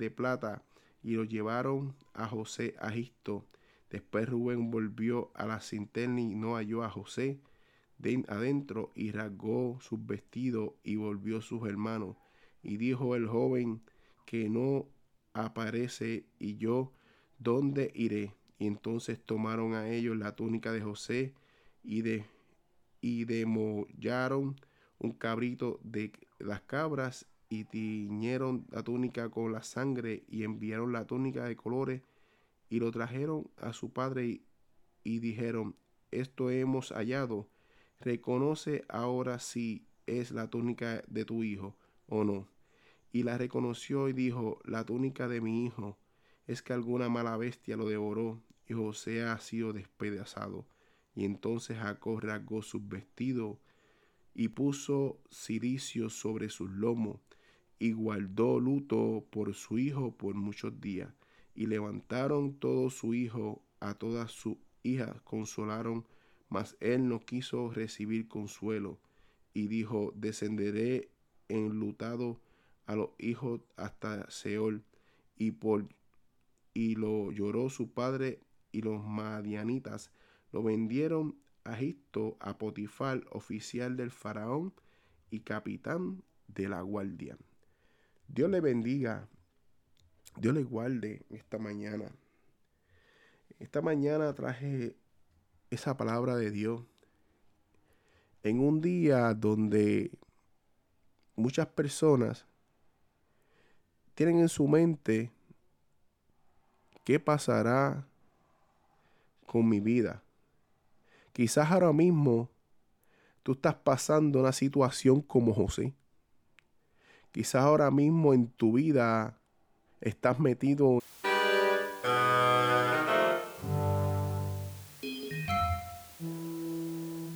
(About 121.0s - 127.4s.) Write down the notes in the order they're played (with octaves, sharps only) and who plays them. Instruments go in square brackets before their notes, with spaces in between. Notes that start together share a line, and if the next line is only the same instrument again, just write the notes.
[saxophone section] G3 G#3 D4 G4 B4
G#2 B2
D#3
D#3 F3 G3 A3 A#3
[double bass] G2 D3
[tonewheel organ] C4 G#4 [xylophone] D#7
[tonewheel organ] D#3
[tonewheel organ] F#2 G3 [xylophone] F5 E6 C7
[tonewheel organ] E2
[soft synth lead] E3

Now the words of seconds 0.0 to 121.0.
de plata y lo llevaron a José a Egipto. Después Rubén volvió a la cinterna y no halló a José de adentro y rasgó sus vestidos y volvió sus hermanos. Y dijo el joven que no aparece y yo, ¿dónde iré? Y entonces tomaron a ellos la túnica de José y, de, y demollaron un cabrito de las cabras y tiñeron la túnica con la sangre y enviaron la túnica de colores y lo trajeron a su padre y, dijeron, esto hemos hallado, reconoce ahora si es la túnica de tu hijo o no. Y la reconoció y dijo, la túnica de mi hijo es que alguna mala bestia lo devoró y José ha sido despedazado. Y entonces Jacob rasgó sus vestidos y puso ciricio sobre sus lomos y guardó luto por su hijo por muchos días. Y levantaron todo su hijo a todas sus hijas, consolaron, mas él no quiso recibir consuelo. Y dijo, descenderé enlutado a los hijos hasta Seol. Y por y lo lloró su padre y los madianitas lo vendieron a Egipto a Potifar, oficial del faraón y capitán de la guardia. Dios le bendiga, Dios le guarde esta mañana. Esta mañana traje esa palabra de Dios en un día donde muchas personas tienen en su mente qué pasará con mi vida. Quizás ahora mismo tú estás pasando una situación como José. Quizás ahora mismo en tu vida estás metido